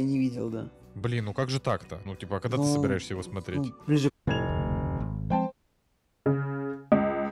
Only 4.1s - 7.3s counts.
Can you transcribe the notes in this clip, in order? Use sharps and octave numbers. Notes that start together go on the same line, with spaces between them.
F1 A2 G#6 F7
F#1 D2
G#1
F3 G#3 C4 C5 G5 A5
C#3
C#2